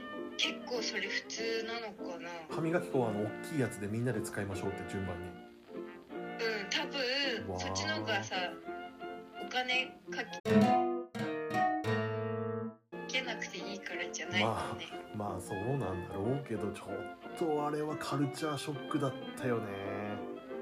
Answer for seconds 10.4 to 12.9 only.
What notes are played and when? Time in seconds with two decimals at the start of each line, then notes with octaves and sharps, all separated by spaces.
10.45 G#2 C#3 A3
10.61 B3 F4
11.15 D#3 A#3
11.50 D#4 F#4
11.84 A2 A#3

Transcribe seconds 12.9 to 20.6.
けなくていいからじゃないかね、まあそうなんだろうけどちょっとあれはカルチャーショックだったよね。